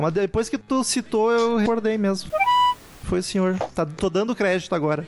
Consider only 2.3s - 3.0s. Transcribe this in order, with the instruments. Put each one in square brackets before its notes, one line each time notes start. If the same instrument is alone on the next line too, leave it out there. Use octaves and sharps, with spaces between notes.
[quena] D#5
G5
B5